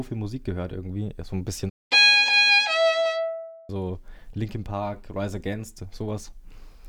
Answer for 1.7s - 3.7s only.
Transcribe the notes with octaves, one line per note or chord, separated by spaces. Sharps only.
G#5
G#5
E5